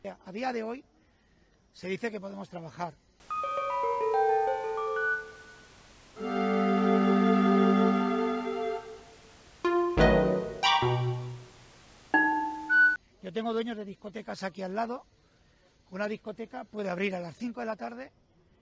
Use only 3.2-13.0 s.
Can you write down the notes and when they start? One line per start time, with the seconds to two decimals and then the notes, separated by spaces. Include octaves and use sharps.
3.31 D#6
3.43 C#5
3.57 C#5
3.70 B5
3.83 A#4
4.01 A4
4.14 G5
4.29 A5
4.47 C5
4.64 A4
4.77 D6
4.96 F#6
6.21 G3 B3 G4 A4 F5
9.65 F4
9.97 A1 D#3 F#3 A3 B4 D#5
10.63 G5 A#5 B5 C#6 D6
10.82 B2
12.14 D#4
12.70 F#6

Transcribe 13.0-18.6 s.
Yo tengo dueños de discotecas aquí al lado. Una discoteca puede abrir a las 5 de la tarde